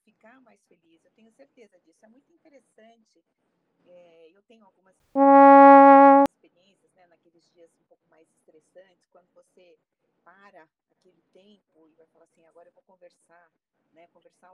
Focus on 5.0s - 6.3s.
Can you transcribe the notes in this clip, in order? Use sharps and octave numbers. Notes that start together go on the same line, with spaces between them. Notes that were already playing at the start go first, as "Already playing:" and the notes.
C#4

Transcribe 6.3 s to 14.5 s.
experiências, né, naqueles dias um pouco mais estressantes, quando você para aquele tempo e vai falar assim, agora eu vou conversar, né? Conversar